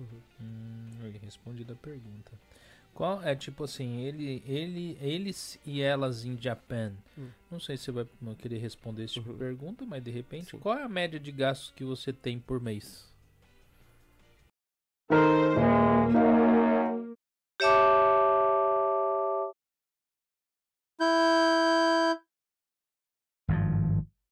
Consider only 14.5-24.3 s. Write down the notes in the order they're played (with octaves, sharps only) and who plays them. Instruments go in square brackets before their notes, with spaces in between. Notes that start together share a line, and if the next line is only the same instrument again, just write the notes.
[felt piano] D#3 D#4 A#4 [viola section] A4 C5
[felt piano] D#1 [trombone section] E3 G#3 [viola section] A#3
[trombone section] F#2 [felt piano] D#4 F5
[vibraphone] G4 C#5 E5 A5 D6
[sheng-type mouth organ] E4 G6
[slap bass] G#1 G2 D#3 F3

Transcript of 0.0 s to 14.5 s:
Uhum. Hum, pergunta. Qual é tipo assim, ele, ele, eles e elas em Japan? Hum. Não sei se você vai querer responder essa tipo uhum. pergunta, mas de repente, Sim. qual é a média de gastos que você tem por mês?